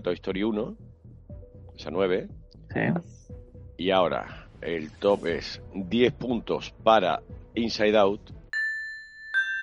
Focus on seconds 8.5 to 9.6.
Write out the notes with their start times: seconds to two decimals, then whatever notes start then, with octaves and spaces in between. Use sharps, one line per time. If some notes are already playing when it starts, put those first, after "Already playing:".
8.53 A6
9.34 G6